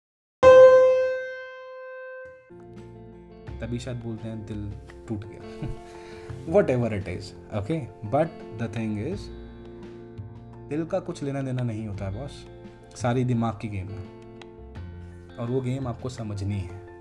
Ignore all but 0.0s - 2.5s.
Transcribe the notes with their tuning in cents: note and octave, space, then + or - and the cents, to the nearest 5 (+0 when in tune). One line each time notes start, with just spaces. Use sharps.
C5 -25